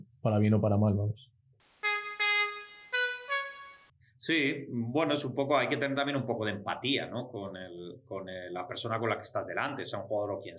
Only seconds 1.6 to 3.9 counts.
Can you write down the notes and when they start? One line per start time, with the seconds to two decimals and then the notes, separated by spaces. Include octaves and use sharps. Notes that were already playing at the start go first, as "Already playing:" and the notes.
1.84 G#4
2.20 G#4
2.94 B4
3.30 C#5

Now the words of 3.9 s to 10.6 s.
Sí, bueno, es un poco, hay que tener también un poco de empatía, ¿no? Con, el, con la persona con la que estás delante, sea un jugador o quien